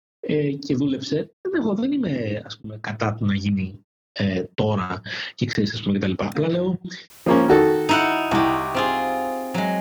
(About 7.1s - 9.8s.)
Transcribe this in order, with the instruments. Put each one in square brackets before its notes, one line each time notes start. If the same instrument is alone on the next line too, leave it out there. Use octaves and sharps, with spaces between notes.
[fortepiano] F3 A#3 C#4
D#3 F#4 A4
[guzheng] D#4 E4 F#5
[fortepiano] C2 [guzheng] F#4 G4
[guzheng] C4 F4 G#4
F#3 G#3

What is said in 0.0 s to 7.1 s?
ε, και δούλεψε, εγώ δεν είμαι ας πούμε, κατά του να γίνει ε, τώρα και ξέρεις, ας πούμε, κτλ. Απλά λέω